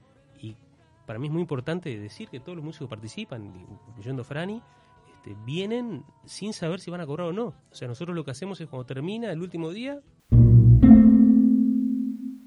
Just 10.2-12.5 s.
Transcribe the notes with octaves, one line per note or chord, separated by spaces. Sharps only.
B1 A#2
A3 A#3 C4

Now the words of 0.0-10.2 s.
Y para mí es muy importante decir que todos los músicos participan, incluyendo Franny, este, vienen sin saber si van a cobrar o no. O sea, nosotros lo que hacemos es cuando termina el último día,